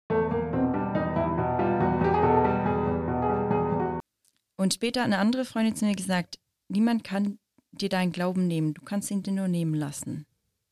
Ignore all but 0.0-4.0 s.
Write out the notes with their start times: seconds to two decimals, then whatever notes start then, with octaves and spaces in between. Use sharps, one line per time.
0.10 E2 A3
0.31 E2 A#3
0.53 B2 C4
0.74 G3 D4
0.95 E2 D#4
1.16 E2 E4
1.38 B2
1.59 G3 F4
1.80 E2 F#4
2.01 E2 G4
2.14 G#4
2.22 B2 A4
2.45 G3
2.65 E2 G#4
2.87 E2
3.08 B2
3.22 G#4
3.29 G3
3.51 E2 G#4
3.72 E2
3.80 F#4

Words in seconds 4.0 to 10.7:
und später hat eine andere Freundin zu mir gesagt, niemand kann dir deinen Glauben nehmen, du kannst ihn dir nur nehmen lassen.